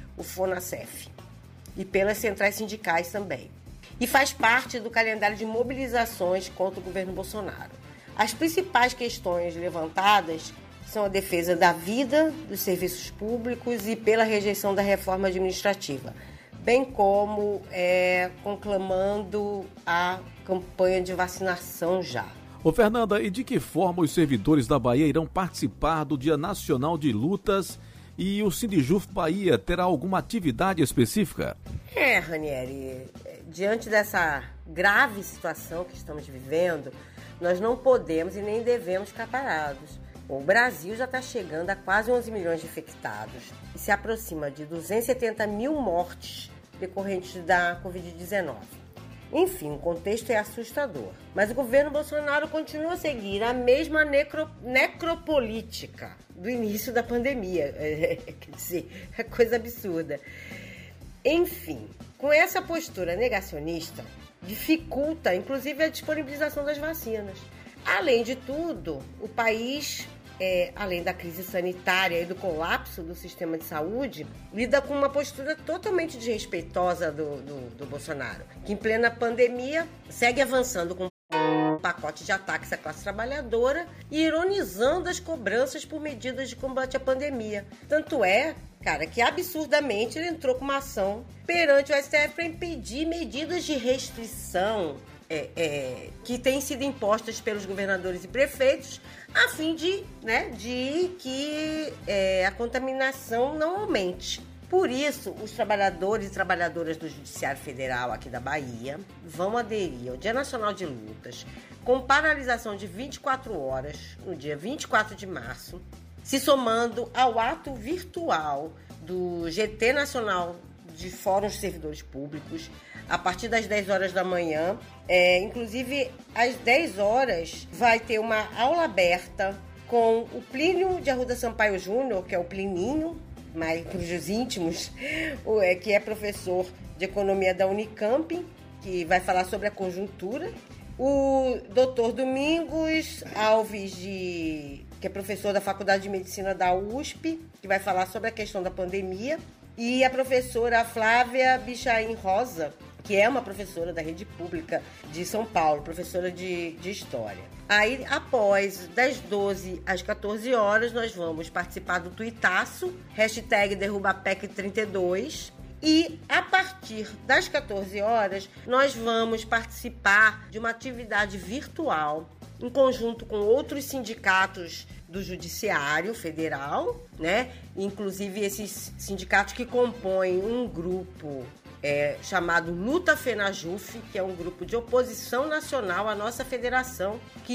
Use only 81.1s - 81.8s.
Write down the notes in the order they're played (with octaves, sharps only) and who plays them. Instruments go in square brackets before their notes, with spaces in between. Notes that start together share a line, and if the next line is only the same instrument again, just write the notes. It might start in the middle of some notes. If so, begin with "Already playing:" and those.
[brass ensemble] D#3 [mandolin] B3 D#4 F#4 B4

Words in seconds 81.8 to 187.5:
pacote de ataques à classe trabalhadora e ironizando as cobranças por medidas de combate à pandemia. Tanto é cara, que absurdamente ele entrou com uma ação perante o STF para impedir medidas de restrição é, é, que têm sido impostas pelos governadores e prefeitos a fim de, né, de que é, a contaminação não aumente. Por isso, os trabalhadores e trabalhadoras do Judiciário Federal aqui da Bahia vão aderir ao Dia Nacional de Lutas com paralisação de 24 horas no dia 24 de março, se somando ao ato virtual do GT Nacional de Fóruns de Servidores Públicos, a partir das 10 horas da manhã. É, inclusive, às 10 horas vai ter uma aula aberta com o Plínio de Arruda Sampaio Júnior, que é o Plininho, mais para os íntimos, é, que é professor de economia da Unicamp, que vai falar sobre a conjuntura. O doutor Domingos Alves, de, que é professor da Faculdade de Medicina da USP, que vai falar sobre a questão da pandemia. E a professora Flávia Bichain Rosa, que é uma professora da rede pública de São Paulo, professora de, de História. Aí, após das 12 às 14 horas, nós vamos participar do Tuitaço, hashtag DerrubaPEC32. E a partir das 14 horas, nós vamos participar de uma atividade virtual em conjunto com outros sindicatos do Judiciário Federal, né? Inclusive esses sindicatos que compõem um grupo é, chamado Luta Fenajuf, que é um grupo de oposição nacional à nossa federação, que